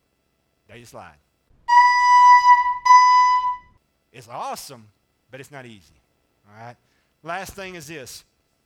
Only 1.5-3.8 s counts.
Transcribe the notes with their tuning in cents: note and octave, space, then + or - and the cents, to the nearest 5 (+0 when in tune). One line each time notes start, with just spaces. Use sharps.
B5 -5
B5 +15